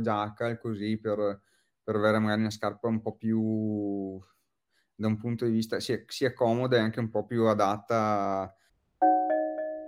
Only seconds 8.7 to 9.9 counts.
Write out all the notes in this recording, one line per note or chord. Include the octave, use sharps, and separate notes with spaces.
D#4 F#4 C#5 F#5
D#5
D#5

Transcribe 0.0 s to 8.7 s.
jackal così per per avere magari una scarpa un po' più da un punto di vista sia, sia comoda e anche un po' più adatta